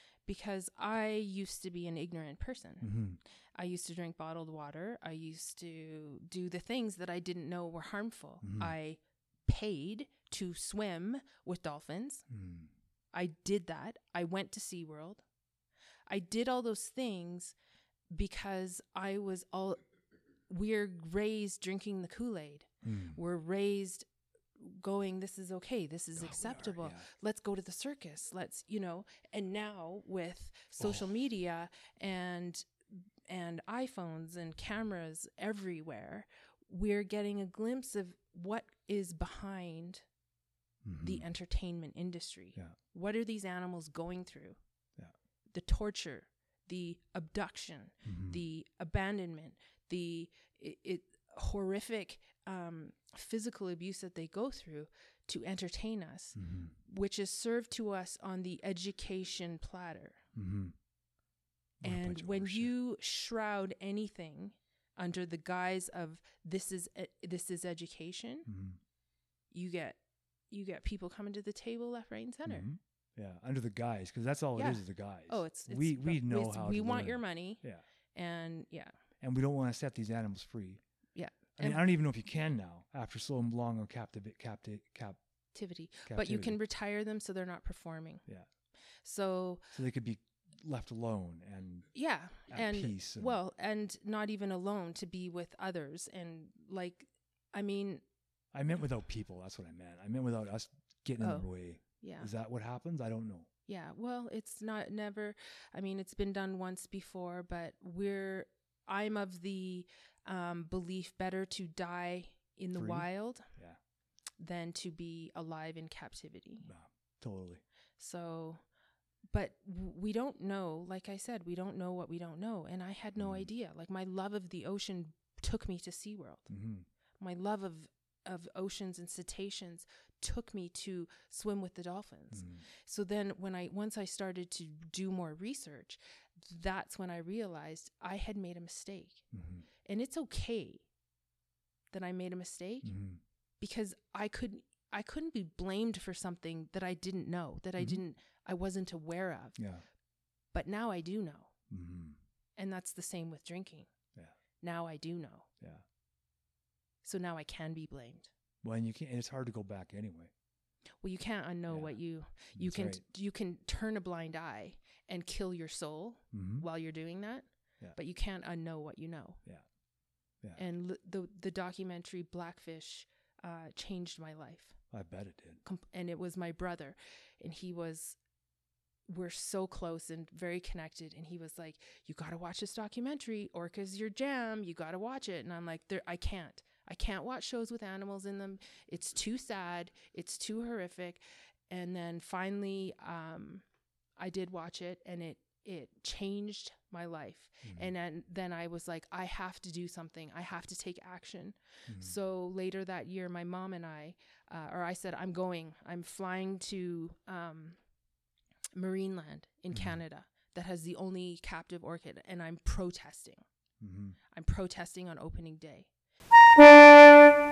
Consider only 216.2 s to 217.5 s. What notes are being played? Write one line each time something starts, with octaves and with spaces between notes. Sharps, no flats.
A#5
D4